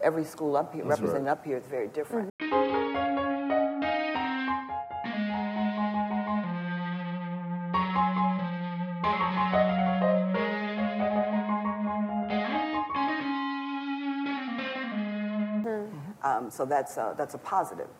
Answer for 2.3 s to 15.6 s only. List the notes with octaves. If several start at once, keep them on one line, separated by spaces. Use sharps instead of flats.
D#4
C#4 G#4 C5
G#4
A#4
C#5 F5
C#5 F5
D#5 F#5
D#4 F5 G#5
C4 F#5 A#5
G#5 C6
F5 G#5
F5 G#5
A#3
G#3
G#5
F#5 A#5
F#5 A#5
G#5 C6
G#5 C6
F#5 A#5
G#5 C6
F3
F#3 A#5 C#6
G#5 C6
G#5 C6
F3
G#3 G#5 C6
F#3
F3 A#5 C#6
F#3
G#5 C6
D#5 F#5
F5
F#5
C#5 F5
C5 D#5
G#3 A#4 C#5
C#5 F5
D#5 F#5
G#5
D#5 F#5
F#5 A#5
G#5 C6
A#5 C#6
G#5 C6
F5 G#5
F5
G#3 D#5 F#5
D#4 F5 G#5
G#5 C6
C#6
C#4 G#5 C6
D#4
C#4
C#4
C4
A#3
C4
C4
A#3
G#3